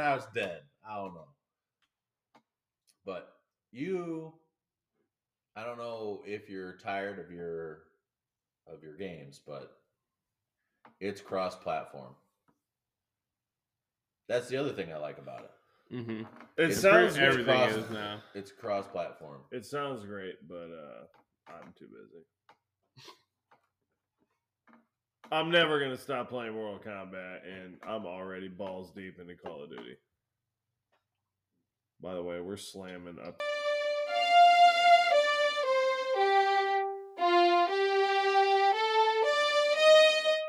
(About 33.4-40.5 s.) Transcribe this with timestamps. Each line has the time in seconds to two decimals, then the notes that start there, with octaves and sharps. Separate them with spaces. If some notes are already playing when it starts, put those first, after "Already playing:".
Already playing: D5
34.11 F5
35.14 D5
35.65 C5
36.17 G4
37.20 F4
37.71 G4
38.74 A4
39.25 D5
39.77 D#5